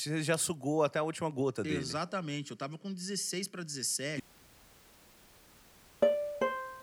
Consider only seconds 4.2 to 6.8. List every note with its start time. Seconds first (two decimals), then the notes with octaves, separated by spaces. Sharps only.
6.02 D5
6.41 C5